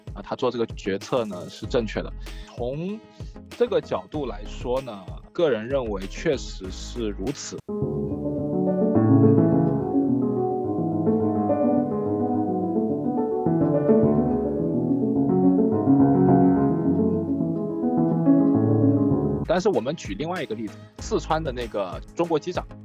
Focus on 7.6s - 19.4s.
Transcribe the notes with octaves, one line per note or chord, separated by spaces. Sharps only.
G#3
D2
G#3
D3
D4
D3
F#3
D4
A3
A2
C#3
A3
E3
C#2
G#3
F#4
C#4
B2
G#3
F#4
D4
G#2
E3
G#2
A3
G#2
G#3
D4
B3
D3
G#3
G#2
B3
G#2
F#3
E4
A3
D3
B3
A4
F#4
E3
D3
D4
A3
D2
B3
G#4
D4
E3
B2
C#4
A3
C#2
F#3
C#4
A3
G#2
C#3
C#2
F#3
C#2
C#3
G#3
E3
F#2
A3
E3
C#4
E3
G#3
E4
B3
E3
E3
C#4
G#3
A2
D3
C#4
G#3
D2
G#3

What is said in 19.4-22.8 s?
但是我们举另外一个例子，四川的那个中国机长